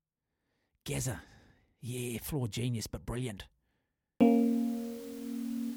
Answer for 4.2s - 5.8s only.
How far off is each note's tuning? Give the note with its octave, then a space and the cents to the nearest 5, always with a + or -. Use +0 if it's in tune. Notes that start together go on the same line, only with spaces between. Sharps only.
A#3 +0 C#4 -20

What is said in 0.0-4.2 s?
Gaza, yeah, flawed genius, but brilliant.